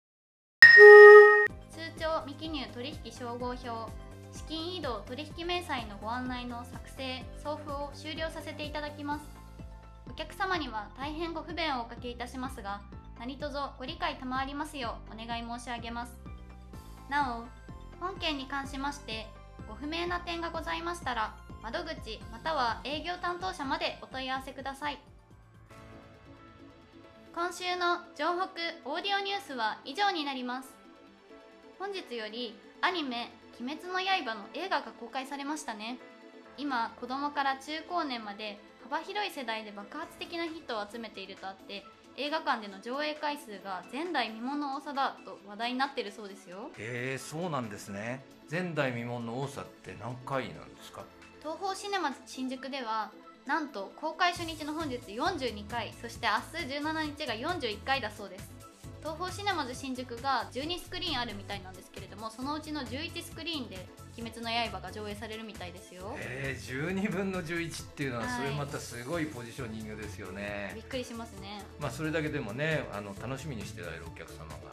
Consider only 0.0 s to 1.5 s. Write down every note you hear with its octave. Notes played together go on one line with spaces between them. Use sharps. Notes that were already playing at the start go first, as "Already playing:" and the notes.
A#6
G#4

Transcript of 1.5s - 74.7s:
通帳未記入取引照合表資金移動取引明細のご案内の作成送付を終了させていただきます。お客様には大変ご不便をおかけいたしますが何卒ご理解賜りますようお願い申し上げます。なお本件に関しましてご不明な点がございましたら窓口または営業担当者までお問い合わせください。今週の城北オーディオニュースは以上になります。本日よりアニメ「鬼滅の刃」の映画が公開されましたね。今子供から中高年まで幅広い世代で爆発的なヒットを集めているとあって映画館での上映回数が前代未聞の多さだと話題になっているそうですよ。へえそうなんですね。前代未聞の多さって何回なんですか？東宝シネマズ新宿では なんと公開初日の本日42回そして明日17日が41回だそうです。東宝シネマズ新宿が12スクリーンあるみたいなんですけれどもそのうちの11スクリーンで「鬼滅の刃」が上映されるみたいですよ。えー、12分の11っていうのははい。それまたすごいポジショニングですよびね、っくりしますね。まあそれだけでもねあの楽しみにしてられるお客様が